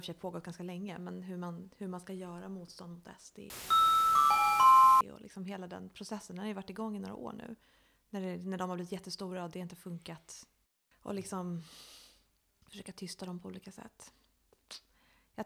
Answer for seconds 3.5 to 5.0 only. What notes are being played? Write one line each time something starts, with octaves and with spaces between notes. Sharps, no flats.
E6
D6
G#5
C6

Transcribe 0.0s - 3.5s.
för sig pågått ganska länge, men hur man, hur man ska göra motstånd mot SD